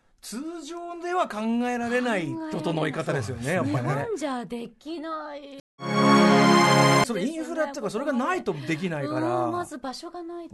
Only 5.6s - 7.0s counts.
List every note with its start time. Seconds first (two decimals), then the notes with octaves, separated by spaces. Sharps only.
5.78 C#3 F3 G#3 C#6
6.16 C#3 F3 G#3 C6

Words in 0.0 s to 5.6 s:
通常では考えられない整い方ですよね、やっぱりね。なんじゃできないですね。